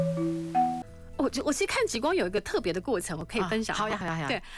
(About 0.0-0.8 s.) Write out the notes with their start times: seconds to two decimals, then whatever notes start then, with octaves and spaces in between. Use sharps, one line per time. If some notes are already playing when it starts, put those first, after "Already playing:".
Already playing: E3 C#5
0.17 E4
0.55 B3 F#5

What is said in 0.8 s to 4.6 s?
我我其实看极光有一个特别的过程，我可以分享。好呀好呀好呀。对，